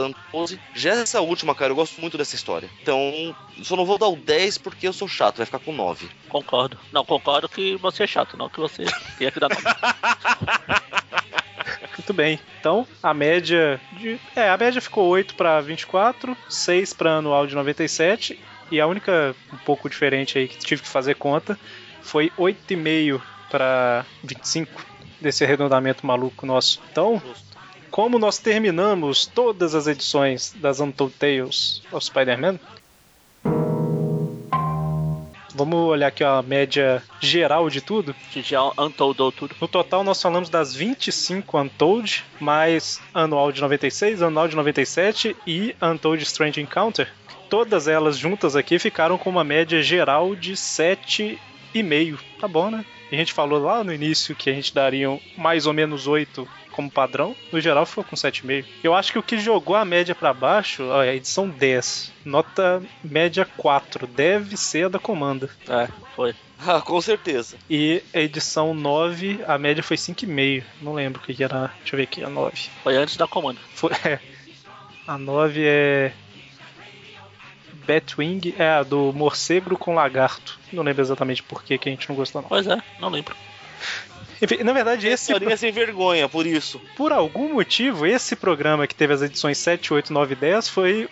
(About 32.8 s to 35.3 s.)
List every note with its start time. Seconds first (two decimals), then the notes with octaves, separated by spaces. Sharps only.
33.45 B2 D#3 E3 G#3 A#3
34.53 D#2 G5 C6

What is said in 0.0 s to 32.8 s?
Antose. Já essa última, cara, eu gosto muito dessa história. Então, só não vou dar o 10 porque eu sou chato, vai ficar com 9. Concordo. Não, concordo que você é chato, não que você tenha que dar nome. Muito bem. Então, a média de. É, a média ficou 8 para 24, 6 para anual de 97. E a única um pouco diferente aí que tive que fazer conta foi 8,5 para 25 desse arredondamento maluco nosso. Então, como nós terminamos todas as edições das Untold Tales of Spider-Man,